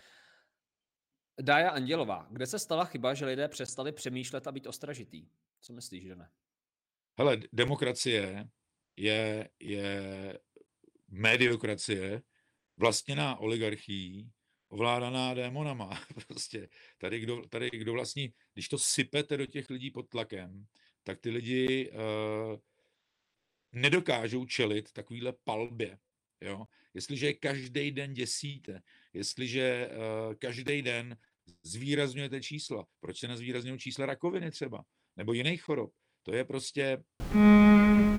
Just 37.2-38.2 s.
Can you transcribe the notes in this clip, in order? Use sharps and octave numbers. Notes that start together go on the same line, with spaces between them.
G#3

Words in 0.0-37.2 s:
Dája Andělová, kde se stala chyba, že lidé přestali přemýšlet a být ostražitý? Co myslíš, že ne? Hele, demokracie je, je mediokracie, vlastněná oligarchií, ovládaná démonama. Prostě tady kdo, tady kdo vlastní, když to sypete do těch lidí pod tlakem, tak ty lidi uh, nedokážou čelit takovýhle palbě. Jo? Jestliže je každý den děsíte, jestliže uh, každý den zvýrazňujete čísla. Proč se nezvýrazňují čísla rakoviny třeba? Nebo jiných chorob? To je prostě